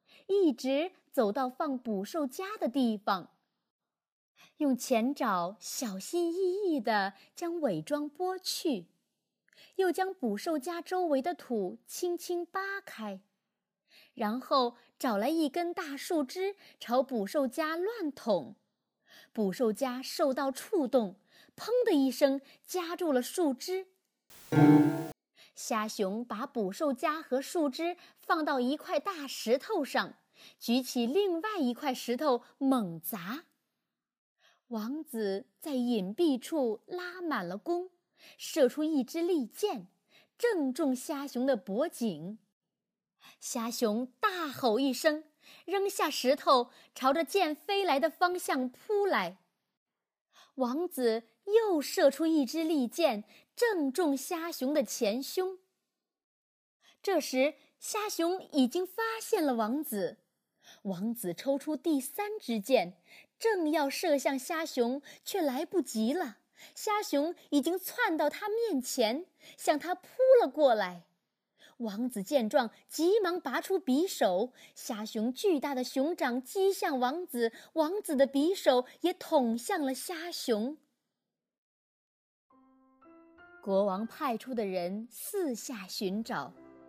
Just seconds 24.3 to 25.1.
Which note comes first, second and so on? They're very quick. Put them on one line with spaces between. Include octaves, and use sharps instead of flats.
D#3 D3 E4 G3